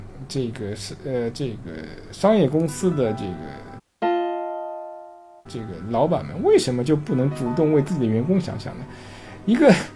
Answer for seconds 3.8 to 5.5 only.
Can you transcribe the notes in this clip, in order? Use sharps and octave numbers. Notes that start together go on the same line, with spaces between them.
F4 D#5 A5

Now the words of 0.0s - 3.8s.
这个是呃这个商业公司的这个。